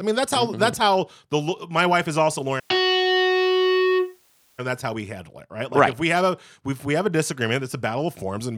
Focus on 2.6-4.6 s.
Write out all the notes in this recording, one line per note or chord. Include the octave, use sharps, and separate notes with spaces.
F#4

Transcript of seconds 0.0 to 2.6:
I mean, that's how Mm-hmm. that's how the my wife is also a lawyer.